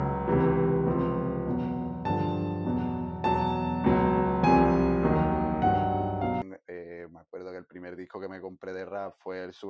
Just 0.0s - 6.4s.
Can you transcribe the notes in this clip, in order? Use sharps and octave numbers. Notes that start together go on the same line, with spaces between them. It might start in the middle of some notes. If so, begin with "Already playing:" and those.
Already playing: C#2 C#3 F#3
C#2 C3 E3
C#2 C3 F3
E2 B2 F#3
G2 D3 F3 A5
E2 B2 F#3
E2 B2 F#3 A5
C#2 B2 F#3
C2 C3 F3 G#5
D#2 D#3 F#3
G2 D#3 F#3 F#5
B2 F#3 F5